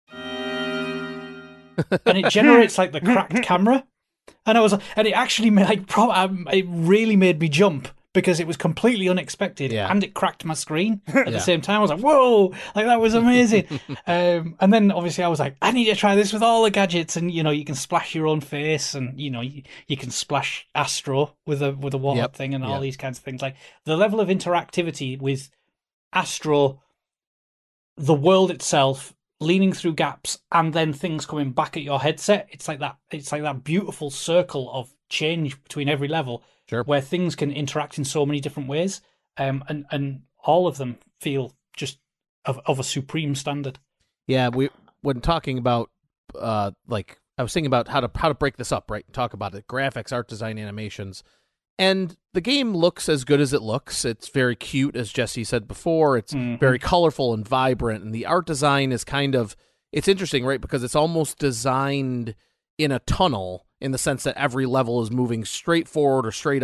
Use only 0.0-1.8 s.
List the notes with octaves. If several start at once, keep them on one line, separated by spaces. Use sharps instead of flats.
E2 B3 C4 G4 D#5 F6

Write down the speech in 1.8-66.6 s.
and it generates like the cracked camera. And I was, and it actually made like, pro- um, it really made me jump because it was completely unexpected, Yeah. and it cracked my screen at Yeah. the same time. I was like, "Whoa!" Like that was amazing. um, and then obviously I was like, "I need to try this with all the gadgets." And you know, you can splash your own face, and you know, you, you can splash Astro with a with a water Yep. thing, and all these kinds of things. Like the level of interactivity with Astro, the world itself, leaning through gaps, and then things coming back at your headset. It's like that. It's like that beautiful circle of change between every level Sure. where things can interact in so many different ways, um, and and all of them feel just of of a supreme standard. Yeah, we when talking about uh like I was thinking about how to how to break this up, right? Talk about it. Graphics, art design, animations. And the game looks as good as it looks. It's very cute, as Jesse said before. It's Mhm. very colorful and vibrant. And the art design is kind of it's interesting, right? Because it's almost designed in a tunnel in the sense that every level is moving straight forward or straight